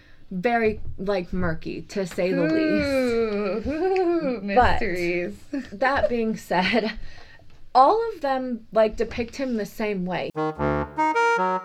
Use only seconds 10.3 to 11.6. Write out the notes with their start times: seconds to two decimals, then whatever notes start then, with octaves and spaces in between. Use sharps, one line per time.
10.36 D#3
10.57 D2
10.98 D#4
11.15 A#4
11.38 F#3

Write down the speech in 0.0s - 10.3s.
very like murky to say the least. Ooh, ooh, mysteries. That being said, all of them like depict him the same way.